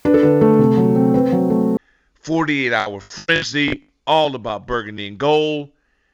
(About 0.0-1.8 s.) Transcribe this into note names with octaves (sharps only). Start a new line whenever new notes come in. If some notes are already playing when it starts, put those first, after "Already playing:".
D4 B4
A4
D3 B4
A3
C3
F#3
C4
C4 B4
F#3
A3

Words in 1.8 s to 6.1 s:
48 hour frenzy, all about burgundy and gold.